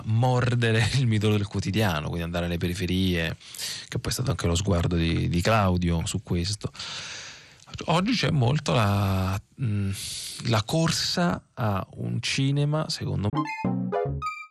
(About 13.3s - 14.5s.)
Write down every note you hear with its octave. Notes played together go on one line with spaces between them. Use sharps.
D3 A#3 C#4 D#4 C6
A5 C7 D#7
B2 F#3 A#3 C4
G#4 B4 D5 F5
D2 C#3
D#6 D7